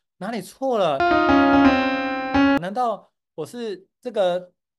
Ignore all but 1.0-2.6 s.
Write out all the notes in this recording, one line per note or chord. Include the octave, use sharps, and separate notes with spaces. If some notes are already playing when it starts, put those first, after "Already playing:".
Already playing: F4
D#4
C#4
C#4
C4
C#4